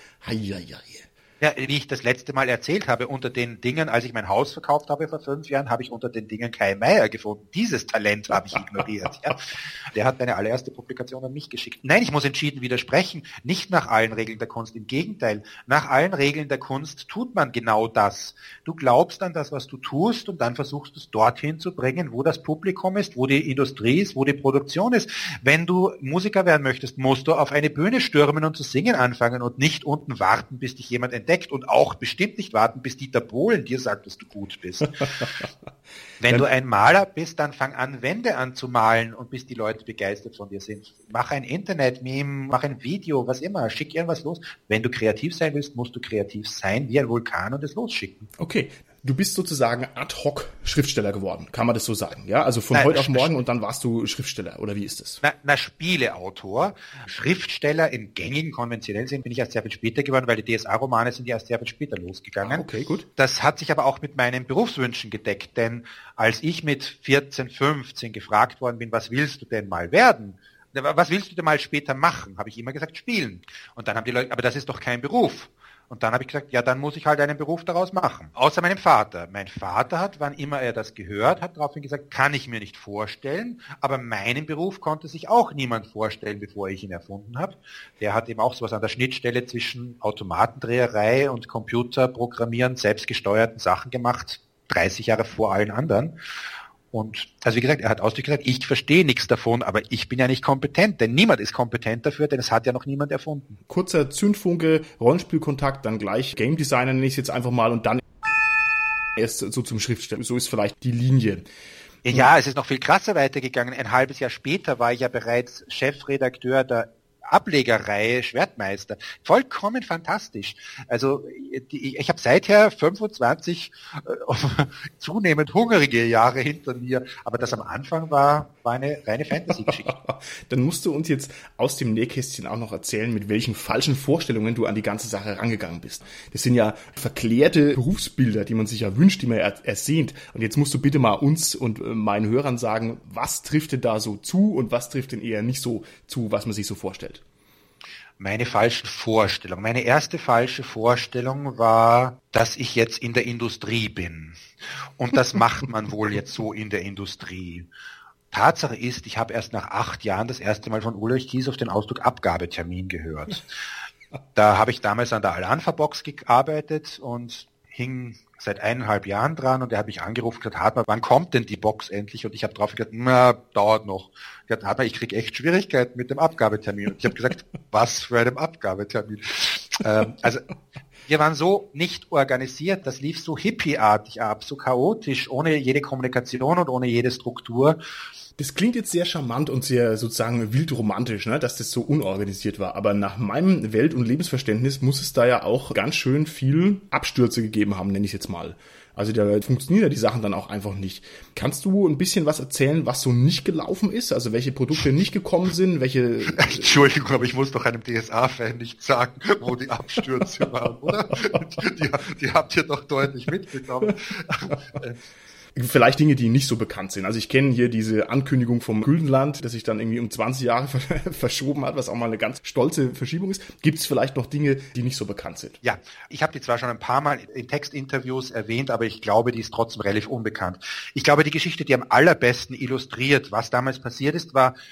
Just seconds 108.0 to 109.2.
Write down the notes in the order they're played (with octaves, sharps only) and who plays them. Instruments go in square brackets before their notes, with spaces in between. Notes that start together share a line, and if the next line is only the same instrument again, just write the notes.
[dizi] A5 [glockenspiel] E6 A6 D#7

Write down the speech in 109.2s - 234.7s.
erst so zum Schriftsteller. So ist vielleicht die Linie. Ja, es ist noch viel krasser weitergegangen. Ein halbes Jahr später war ich ja bereits Chefredakteur der Ablegerreihe Schwertmeister. Vollkommen fantastisch. Also die, ich habe seither 25 äh, zunehmend hungrige Jahre hinter mir, aber das am Anfang war, war eine reine Fantasy-Geschichte. Dann musst du uns jetzt aus dem Nähkästchen auch noch erzählen, mit welchen falschen Vorstellungen du an die ganze Sache rangegangen bist. Das sind ja verklärte Berufsbilder, die man sich ja wünscht, die man er ersehnt. Und jetzt musst du bitte mal uns und äh, meinen Hörern sagen, was trifft denn da so zu und was trifft denn eher nicht so zu, was man sich so vorstellt? Meine falschen Vorstellungen. Meine erste falsche Vorstellung war, dass ich jetzt in der Industrie bin. Und das macht man wohl jetzt so in der Industrie. Tatsache ist, ich habe erst nach acht Jahren das erste Mal von Ulrich Kies auf den Ausdruck Abgabetermin gehört. Da habe ich damals an der Alanfa-Box gearbeitet und hing seit eineinhalb Jahren dran und er hat mich angerufen und gesagt, Hartmann, wann kommt denn die Box endlich? Und ich habe drauf gesagt, na, dauert noch. Er hat Hartmann, ich kriege echt Schwierigkeiten mit dem Abgabetermin. Und ich habe gesagt, was für einen Abgabetermin? ähm, also wir waren so nicht organisiert, das lief so hippieartig ab, so chaotisch, ohne jede Kommunikation und ohne jede Struktur. Das klingt jetzt sehr charmant und sehr sozusagen wild romantisch, ne, dass das so unorganisiert war. Aber nach meinem Welt- und Lebensverständnis muss es da ja auch ganz schön viel Abstürze gegeben haben, nenne ich jetzt mal. Also da funktionieren ja die Sachen dann auch einfach nicht. Kannst du ein bisschen was erzählen, was so nicht gelaufen ist? Also welche Produkte nicht gekommen sind, welche... Entschuldigung, aber ich muss doch einem DSA-Fan nicht sagen, wo die Abstürze waren, oder? Die, die habt ihr doch deutlich mitbekommen. Vielleicht Dinge, die nicht so bekannt sind. Also ich kenne hier diese Ankündigung vom Güldenland, dass sich dann irgendwie um 20 Jahre verschoben hat, was auch mal eine ganz stolze Verschiebung ist. Gibt es vielleicht noch Dinge, die nicht so bekannt sind? Ja, ich habe die zwar schon ein paar Mal in Textinterviews erwähnt, aber ich glaube, die ist trotzdem relativ unbekannt. Ich glaube, die Geschichte, die am allerbesten illustriert, was damals passiert ist, war,